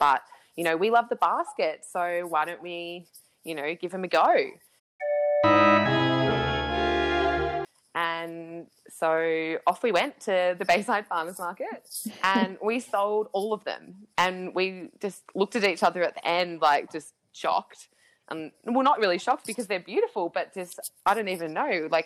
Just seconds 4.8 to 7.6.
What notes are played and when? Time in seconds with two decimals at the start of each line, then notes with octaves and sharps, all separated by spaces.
5.01 D5 F#5
5.44 G#2 D#4 E4 B5
5.85 C3 E4 G#4 E5 G#5
6.28 D2 A3 A#4
6.70 F4 G4